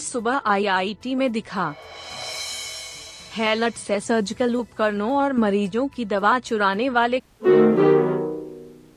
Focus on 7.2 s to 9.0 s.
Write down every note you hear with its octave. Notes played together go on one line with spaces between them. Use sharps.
D#3 A3 C4 F#4
D#3 F#3 B3 G4